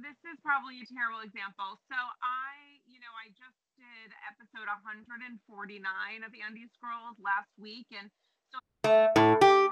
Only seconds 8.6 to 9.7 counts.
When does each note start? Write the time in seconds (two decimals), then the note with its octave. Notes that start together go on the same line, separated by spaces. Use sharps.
8.84 A3
9.16 A2
9.41 G4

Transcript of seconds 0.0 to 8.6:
this is probably a terrible example. So I, you know, I just did episode 149 of the Andy's Girls last week, and so